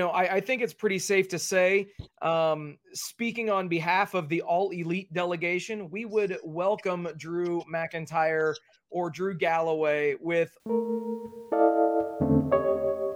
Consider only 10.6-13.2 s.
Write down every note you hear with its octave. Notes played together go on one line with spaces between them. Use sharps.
A3 A#4
E4 A4 D5 D#5 F5
E2 D3 A3 C4 C#4
G4 C#5 D#5